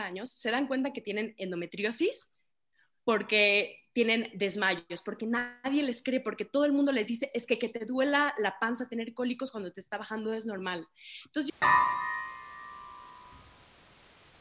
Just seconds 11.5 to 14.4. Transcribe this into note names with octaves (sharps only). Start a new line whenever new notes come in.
B5 C6 D6 D#6 A6 A#6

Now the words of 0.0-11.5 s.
años, se dan cuenta que tienen endometriosis porque tienen desmayos, porque nadie les cree, porque todo el mundo les dice, es que que te duela la panza, tener cólicos cuando te está bajando es normal. Entonces